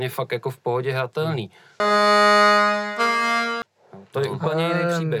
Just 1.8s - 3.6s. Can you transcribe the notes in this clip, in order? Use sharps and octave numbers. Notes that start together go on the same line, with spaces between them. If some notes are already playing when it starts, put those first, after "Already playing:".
Already playing: G#3
A#3